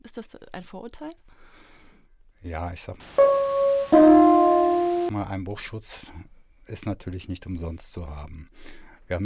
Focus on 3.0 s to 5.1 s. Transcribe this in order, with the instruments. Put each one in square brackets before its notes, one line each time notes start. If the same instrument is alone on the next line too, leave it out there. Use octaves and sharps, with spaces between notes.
[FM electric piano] C#5
[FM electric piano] D#4 [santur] F4